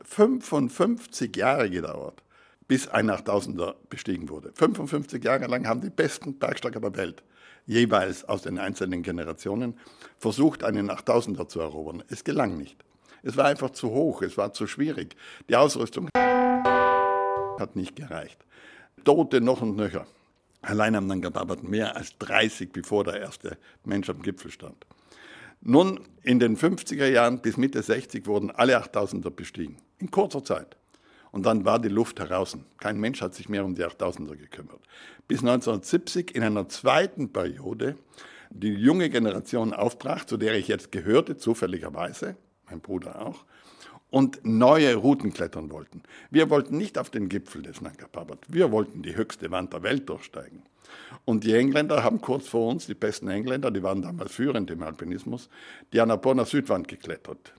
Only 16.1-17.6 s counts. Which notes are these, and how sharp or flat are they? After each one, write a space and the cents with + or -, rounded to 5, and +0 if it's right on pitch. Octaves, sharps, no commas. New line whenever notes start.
B3 +15 G5 +0
G4 +0 B4 +15 D5 +0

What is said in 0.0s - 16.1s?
55 Jahre gedauert, bis ein 8000er bestiegen wurde. 55 Jahre lang haben die besten Bergsteiger der Welt jeweils aus den einzelnen Generationen versucht, einen 8000er zu erobern. Es gelang nicht. Es war einfach zu hoch, es war zu schwierig. Die Ausrüstung